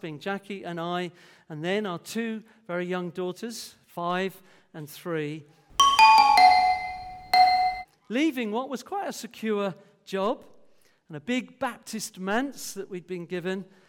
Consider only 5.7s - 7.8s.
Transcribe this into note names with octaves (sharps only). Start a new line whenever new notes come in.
C#6
A5
G#5
F#5
F#5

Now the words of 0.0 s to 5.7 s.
being Jackie and I, and then our two very young daughters, five and three,